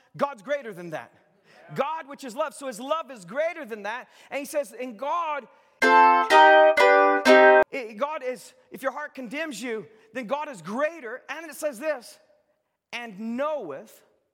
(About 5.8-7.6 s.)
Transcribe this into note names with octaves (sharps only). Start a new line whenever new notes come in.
C4 F4 A4
D#4 G4 A#4 D#5
D4 G4 B4
C4 D#4 G4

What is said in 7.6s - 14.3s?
God is, if your heart condemns you, then God is greater. And it says this, and knoweth